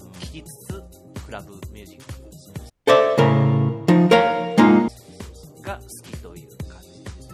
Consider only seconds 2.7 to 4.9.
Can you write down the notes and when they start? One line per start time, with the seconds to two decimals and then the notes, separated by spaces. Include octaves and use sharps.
2.87 A4 C5 D5 E5
3.18 A2 C#3 A#4
3.88 F3 D#4
4.11 A#4 C#5 F5 A#5
4.58 G#3 A#3 D#4 F4